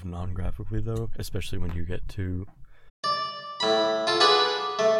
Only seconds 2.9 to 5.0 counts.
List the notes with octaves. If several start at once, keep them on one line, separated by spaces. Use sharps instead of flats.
D5
A2 B5
F4 A4
D4 G#4 B4 D5 F#5 B5
A3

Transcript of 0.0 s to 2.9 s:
non-graphically though, especially when you get to